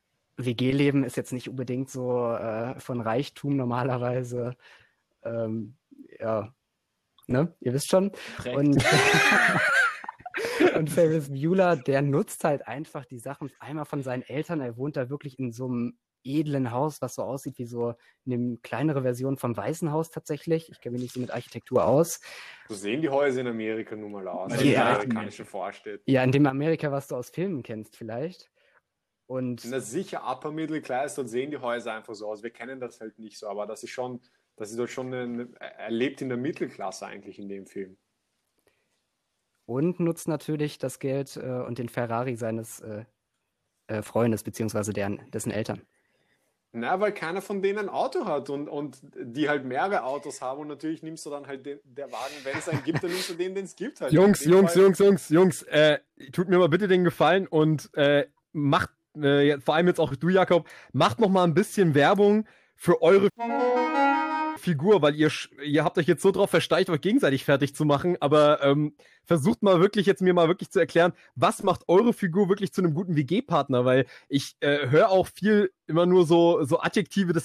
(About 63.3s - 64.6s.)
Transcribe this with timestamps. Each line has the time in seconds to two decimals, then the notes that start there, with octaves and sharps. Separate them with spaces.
63.39 A#3
63.49 C#4
63.58 B3
63.76 D#4
63.94 C#4
64.11 D#4
64.29 D#4